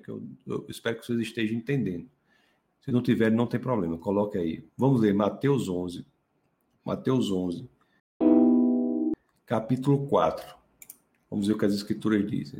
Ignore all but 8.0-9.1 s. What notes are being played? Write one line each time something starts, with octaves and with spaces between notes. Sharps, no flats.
B3 D#4 E4 G4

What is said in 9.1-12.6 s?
capítulo 4. Vamos ver o que as escrituras dizem,